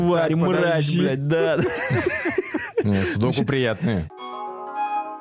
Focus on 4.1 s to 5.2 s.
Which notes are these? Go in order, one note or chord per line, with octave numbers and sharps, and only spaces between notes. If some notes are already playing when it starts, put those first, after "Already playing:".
Already playing: D#4 F#4 G#4
B3 C#6
G#3
F#3
G#3
C#4
D#4 G#5
G#4
D#4
G#3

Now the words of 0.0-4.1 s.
Тварь, Так, мразь, подожди. блядь, да. Не, Судоку приятные.